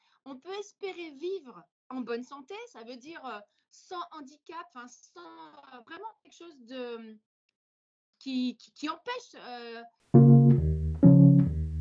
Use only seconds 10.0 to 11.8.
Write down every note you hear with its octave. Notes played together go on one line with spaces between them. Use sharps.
C#3 A#3 F4
D#2
C#3 F3 C#4
D#2